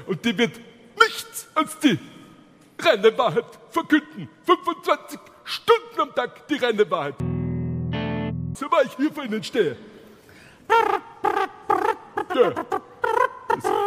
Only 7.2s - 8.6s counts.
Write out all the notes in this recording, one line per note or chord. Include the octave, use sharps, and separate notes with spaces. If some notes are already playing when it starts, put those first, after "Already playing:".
Already playing: E2 B2 F#3
A3 D4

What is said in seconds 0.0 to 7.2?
Und die wird nichts als die reine Wahrheit verkünden. 25 Stunden am Tag die Wahrheit.